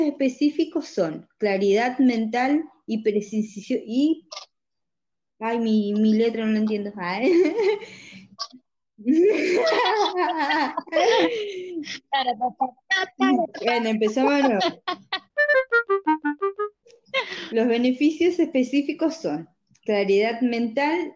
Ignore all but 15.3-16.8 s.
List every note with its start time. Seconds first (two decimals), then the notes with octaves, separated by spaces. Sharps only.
15.38 D5
15.48 D5
15.54 C5
15.72 A#4
15.90 G4
16.07 D#4
16.25 D4
16.42 G4
16.59 G#4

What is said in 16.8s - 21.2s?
Los beneficios específicos son claridad mental